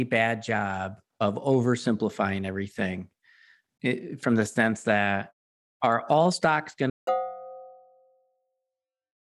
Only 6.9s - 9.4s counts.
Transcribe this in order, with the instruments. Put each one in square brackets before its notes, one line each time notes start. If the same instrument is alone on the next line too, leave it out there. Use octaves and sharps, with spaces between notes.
[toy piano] C5 F5 F#5 D#6